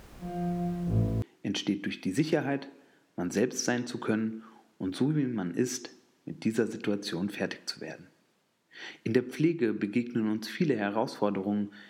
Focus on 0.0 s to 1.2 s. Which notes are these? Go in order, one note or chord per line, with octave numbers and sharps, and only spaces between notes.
F3
A1